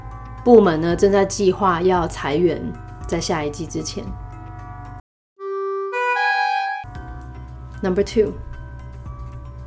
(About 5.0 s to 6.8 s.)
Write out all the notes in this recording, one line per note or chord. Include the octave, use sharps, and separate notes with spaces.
G4
B4
G5 G#5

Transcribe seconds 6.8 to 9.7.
Number two，